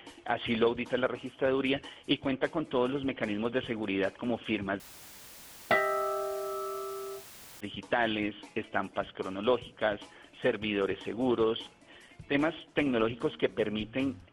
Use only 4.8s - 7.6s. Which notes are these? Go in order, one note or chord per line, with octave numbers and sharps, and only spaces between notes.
G4 D#5 E5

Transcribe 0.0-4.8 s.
así lo audita la registraduría y cuenta con todos los mecanismos de seguridad como firmas